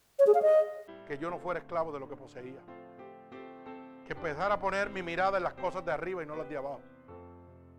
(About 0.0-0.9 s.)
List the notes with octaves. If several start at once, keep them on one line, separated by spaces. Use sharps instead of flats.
C#5
G#4
F5
D#5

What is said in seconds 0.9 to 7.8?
que yo no fuera esclavo de lo que poseía. Que empezara a poner mi mirada en las cosas de arriba y no las de abajo.